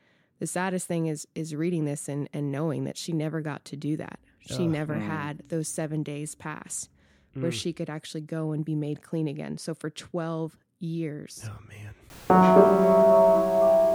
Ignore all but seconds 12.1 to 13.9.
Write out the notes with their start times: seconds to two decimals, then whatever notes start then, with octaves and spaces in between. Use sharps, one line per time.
12.30 F#3 A3
12.56 G3 E4
12.82 F#3
13.09 F#3
13.34 E4
13.61 G4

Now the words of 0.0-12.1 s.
The saddest thing is is reading this and, and knowing that she never got to do that. She Ugh. never mm. had those seven days pass where mm. she could actually go and be made clean again. So for 12 years, Oh man.